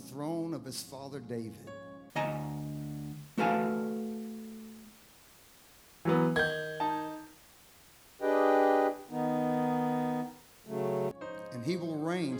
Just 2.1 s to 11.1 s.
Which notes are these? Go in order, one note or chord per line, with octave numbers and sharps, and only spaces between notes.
D2 D#5 G#5 A#5
A3 F#4 A4 B4 F5 G#5
E3 F#3 B3
D#3 G6 G#6
D#4 A5
D4 G4 G#4 B4 D#5 G5
D#3 B3 D#4
C#3 F#3 A3